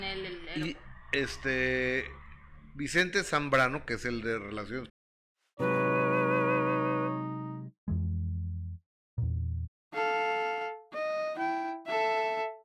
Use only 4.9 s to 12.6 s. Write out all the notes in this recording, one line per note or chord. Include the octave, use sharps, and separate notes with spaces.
C3 F#3 G#3 D#4 B4 C#5
F2 E3 G#3
E2 A#2
A4 F5
D#5
E4 G5
A4 E5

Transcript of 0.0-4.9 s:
el... el- el- Y este Vicente Zambrano, que es el de Relaciones